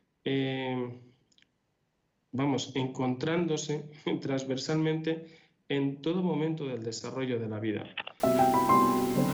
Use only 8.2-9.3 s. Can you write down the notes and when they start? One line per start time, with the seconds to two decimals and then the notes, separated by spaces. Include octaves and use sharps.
8.23 C3 G3 B3 F#4 E5
8.39 G5
8.54 B5
8.69 C3 G3 B3 F#4 C6
9.15 D3 F#3 C4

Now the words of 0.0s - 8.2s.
eh, vamos, encontrándose transversalmente en todo momento del desarrollo de la vida.